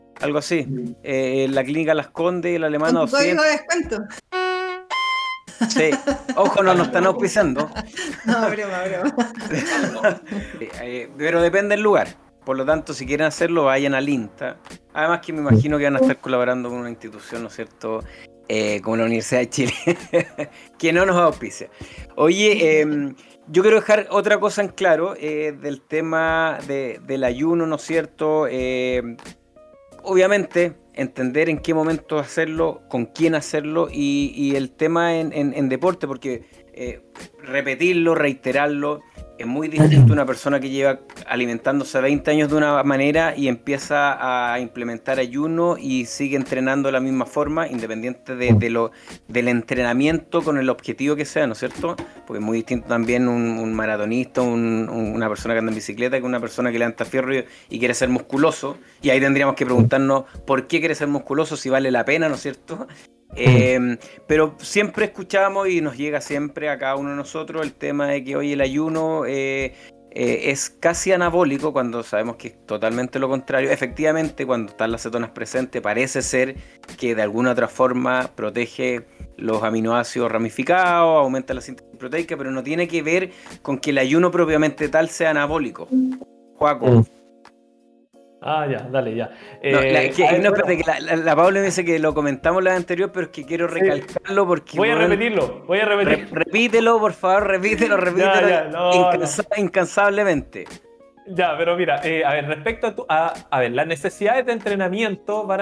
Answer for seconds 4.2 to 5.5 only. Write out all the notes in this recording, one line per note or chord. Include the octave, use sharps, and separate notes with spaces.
F#4
C6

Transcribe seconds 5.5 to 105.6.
Sí. Ojo, no nos están auspiciando. no, broma, broma. Eh, pero depende del lugar. Por lo tanto, si quieren hacerlo, vayan al INTA. Además que me imagino que van a estar colaborando con una institución, ¿no es cierto?, eh, como la Universidad de Chile, que no nos auspicia. Oye, em, yo quiero dejar otra cosa en claro eh, del tema del ayuno, ¿no es cierto? Em, obviamente, entender en qué momento hacerlo, con quién hacerlo y, el tema en, deporte, porque eh, repetirlo, reiterarlo, es muy distinto una persona que lleva alimentándose 20 años de una manera y empieza a implementar ayuno y sigue entrenando de la misma forma, independiente de, lo, del entrenamiento con el objetivo que sea, ¿no es cierto? Porque es muy distinto también un, maratonista, una persona que anda en bicicleta, que una persona que levanta fierro y, y, quiere ser musculoso. Y ahí tendríamos que preguntarnos por qué quiere ser musculoso, si vale la pena, ¿no es cierto? Eh, pero siempre escuchamos y nos llega siempre a cada uno de nosotros el tema de que hoy el ayuno eh, eh, es casi anabólico cuando sabemos que es totalmente lo contrario. Efectivamente, cuando están las cetonas presentes, parece ser que de alguna otra forma protege los aminoácidos ramificados, aumenta la síntesis proteica, pero no tiene que ver con que el ayuno propiamente tal sea anabólico. Juaco. Mm. Ah, ya, dale, ya. no, la, eh, espérate, que la, Paula me dice que lo comentamos la anterior, pero es que quiero recalcarlo porque. Voy a repetirlo, voy a repetirlo. repítelo, por favor, repítelo, repítelo. incansablemente. Ya, pero mira, eh, a ver, respecto a, a, ver, las necesidades de entrenamiento van